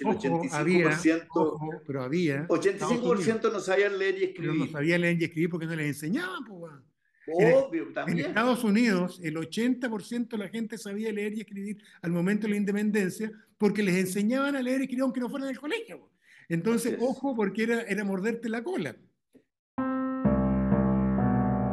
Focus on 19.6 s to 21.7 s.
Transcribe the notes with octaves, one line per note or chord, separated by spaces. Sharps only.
C4
C2
C2
B2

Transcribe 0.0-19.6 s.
el 85%, pero había, 85% no sabían leer y escribir. Pero no sabían leer y escribir porque no les enseñaban, pues. Obvio, también. En Estados Unidos, el 80% de la gente sabía leer y escribir al momento de la independencia porque les enseñaban a leer y escribir aunque no fueran del colegio. Entonces, ojo, porque era, era morderte la cola.